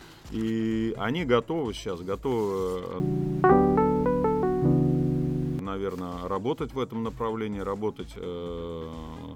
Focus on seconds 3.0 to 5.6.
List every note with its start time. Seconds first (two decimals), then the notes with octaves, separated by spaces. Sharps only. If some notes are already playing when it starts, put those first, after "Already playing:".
Already playing: C#3 E3 G3 D4 F#4
3.44 F#4
3.49 D2 D3 F#3 B3 D4 G4
3.77 A4
4.06 B4
4.24 A4
4.43 F#4
4.62 C#2 C#3 E3 B3 D4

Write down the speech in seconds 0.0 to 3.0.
И они готовы сейчас, готовы,